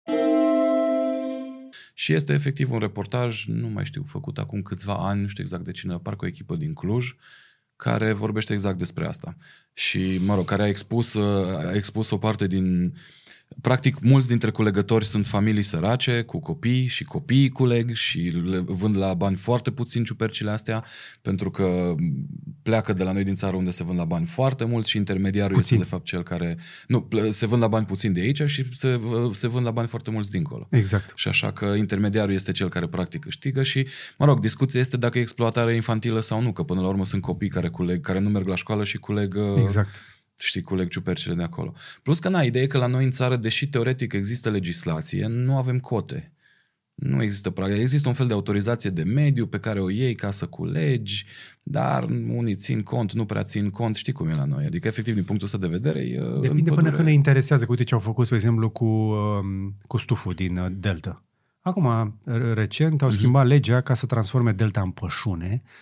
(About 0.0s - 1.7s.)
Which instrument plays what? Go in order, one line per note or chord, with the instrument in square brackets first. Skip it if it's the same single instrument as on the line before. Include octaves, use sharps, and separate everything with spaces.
[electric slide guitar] C4 [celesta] D#4 A#4 [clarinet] E5